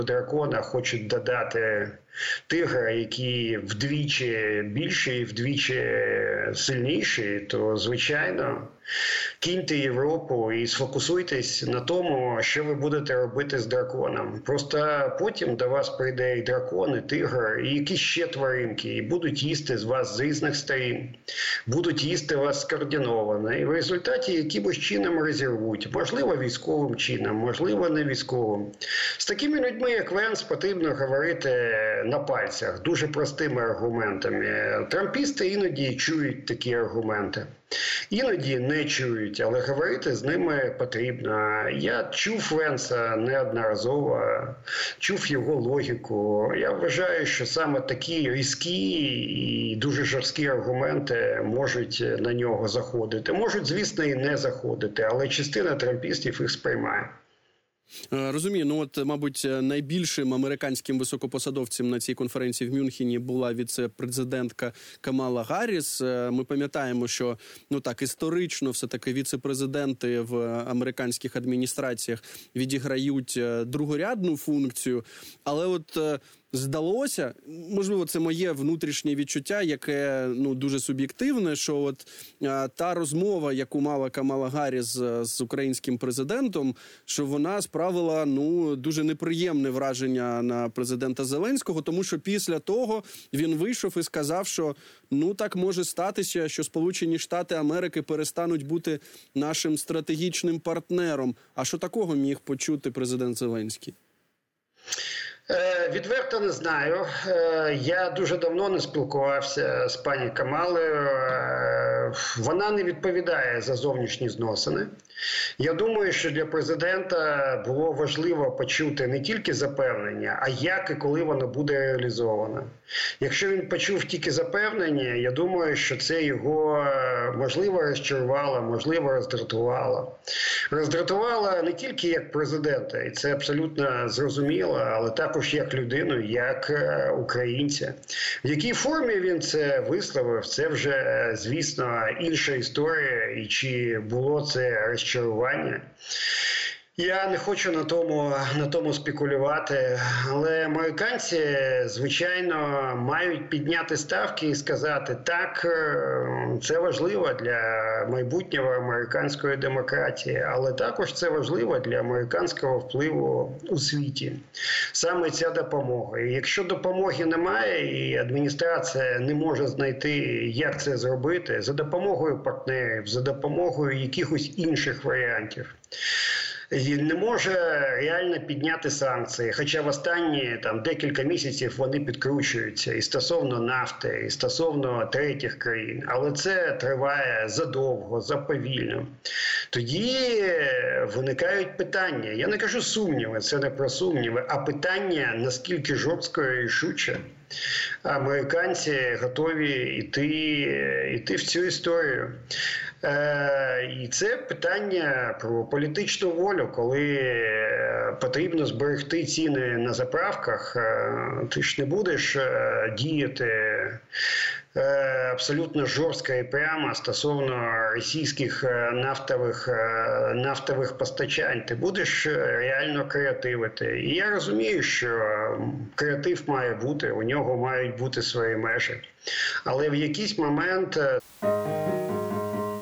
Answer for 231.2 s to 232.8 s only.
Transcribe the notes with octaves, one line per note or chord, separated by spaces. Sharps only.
G#2 D#5
D#3
F#3
G#2
G#2
G#2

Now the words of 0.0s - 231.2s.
дракона хочуть додати тигра, який вдвічі більший і вдвічі сильніший, то звичайно кіньте Європу і сфокусуйтесь на тому, що ви будете робити з драконом. Просто потім до вас прийде і дракон, і тигр, і якісь ще тваринки, і будуть їсти з вас з різних сторін, будуть їсти вас скоординовано, і в результаті якимось чином розірвуть, можливо, військовим чином, можливо, не військовим. З такими людьми, як Венс, потрібно говорити на пальцях дуже простими аргументами. Трампісти іноді чують такі аргументи. Іноді не чують, але говорити з ними потрібно. Я чув Венса неодноразово, чув його логіку. Я вважаю, що саме такі різкі і дуже жорсткі аргументи можуть на нього заходити. Можуть, звісно, і не заходити, але частина трампістів їх сприймає. Е, розумію, ну от, мабуть, найбільшим американським високопосадовцем на цій конференції в Мюнхені була віце-президентка Камала Гарріс. Е, ми пам'ятаємо, що ну так історично, все таки віце-президенти в американських адміністраціях відіграють е, другорядну функцію, але от здалося, можливо, це моє внутрішнє відчуття, яке ну дуже суб'єктивне. Що от та розмова, яку мала Камала Гарріс з, з українським президентом, що вона справила ну дуже неприємне враження на президента Зеленського, тому що після того він вийшов і сказав, що ну так може статися, що Сполучені Штати Америки перестануть бути нашим стратегічним партнером. А що такого міг почути президент Зеленський? Е, відверто не знаю. Е, я дуже давно не спілкувався з пані Камалею. Е, вона не відповідає за зовнішні зносини. Я думаю, що для президента було важливо почути не тільки запевнення, а як і коли воно буде реалізовано. Якщо він почув тільки запевнення, я думаю, що це його можливо розчарувало, можливо, роздратувало. Роздратувало не тільки як президента, і це абсолютно зрозуміло, але також як людину, як е, українця. В якій формі він це висловив, це вже звісно інша історія, і чи було це розчарування. Я не хочу на тому на тому спекулювати, але американці, звичайно, мають підняти ставки і сказати, так е, це важливо для майбутнього американської демократії, але також це важливо для американського впливу у світі. Саме ця допомога. І Якщо допомоги немає, і адміністрація не може знайти, як це зробити, за допомогою партнерів, за допомогою якихось інших варіантів не може реально підняти санкції. Хоча в останні там декілька місяців вони підкручуються і стосовно нафти, і стосовно третіх країн, але це триває задовго, заповільно. Тоді виникають питання. Я не кажу сумніви, це не про сумніви, а питання наскільки жорстко і рішуче американці готові йти, йти в цю історію. Е, І це питання про політичну волю, коли е, потрібно зберегти ціни на заправках, е, ти ж не будеш діяти. Абсолютно жорстко і прямо стосовно російських нафтових нафтових постачань, ти будеш реально креативити. І я розумію, що креатив має бути, у нього мають бути свої межі. Але в якийсь момент е,